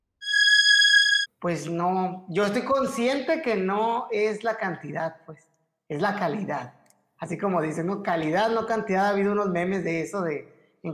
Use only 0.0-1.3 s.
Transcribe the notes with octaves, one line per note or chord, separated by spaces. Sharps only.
G#6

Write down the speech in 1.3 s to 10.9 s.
pues no, yo estoy consciente que no es la cantidad, pues, es la calidad. Así como dicen, no, calidad, no cantidad, ha habido unos memes de eso, de en